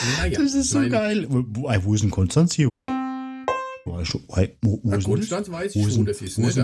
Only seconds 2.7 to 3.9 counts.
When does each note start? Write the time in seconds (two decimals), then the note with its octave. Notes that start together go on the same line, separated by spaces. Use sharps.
2.88 C4
3.48 C5